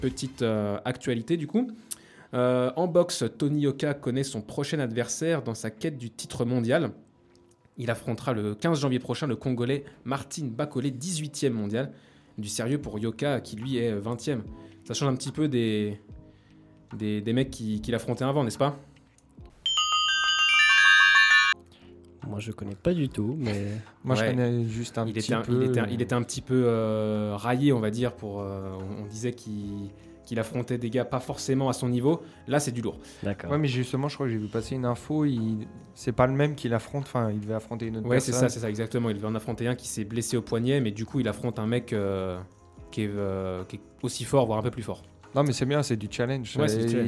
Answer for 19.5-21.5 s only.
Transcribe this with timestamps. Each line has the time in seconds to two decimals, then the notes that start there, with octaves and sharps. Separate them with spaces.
19.66 G7
19.77 D#6 F#7
19.92 D#6
20.08 G6
20.24 D#6 F#7
20.39 D#6 F7
20.49 D7
20.54 D#6
20.59 A6
20.69 C#6 G6
20.78 G#6
20.85 C#6 G6
21.00 C#6 G#6
21.15 C#6 A6
21.31 F#6 A6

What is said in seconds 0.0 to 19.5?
petite euh, actualité du coup. Euh, en boxe, Tony Yoka connaît son prochain adversaire dans sa quête du titre mondial. Il affrontera le 15 janvier prochain le Congolais Martin Bakolé, 18e mondial. Du sérieux pour Yoka, qui lui est 20e. Ça change un petit peu des, des, mecs qui, qui l'affrontaient avant, n'est-ce pas?